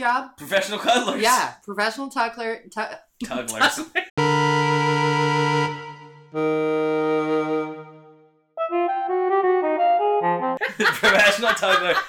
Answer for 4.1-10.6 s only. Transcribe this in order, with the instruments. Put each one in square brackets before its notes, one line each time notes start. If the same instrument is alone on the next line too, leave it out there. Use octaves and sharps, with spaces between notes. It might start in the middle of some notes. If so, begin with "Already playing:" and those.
[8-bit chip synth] D3 A#4 B5
[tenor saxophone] D#3
[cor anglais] E5
F4
G5
F#4
G4
F#4
D#4
F5
G#4
F3
C4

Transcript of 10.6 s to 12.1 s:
Professional tuggler.